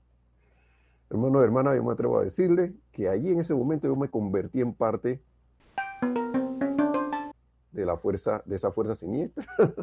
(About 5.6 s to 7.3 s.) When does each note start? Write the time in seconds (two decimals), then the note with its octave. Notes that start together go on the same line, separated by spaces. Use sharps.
5.78 G5
6.02 B3
6.16 A#4
6.34 C4
6.61 C#4
6.79 D4
6.94 C5
7.13 A5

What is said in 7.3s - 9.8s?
de la fuerza, de esa fuerza siniestra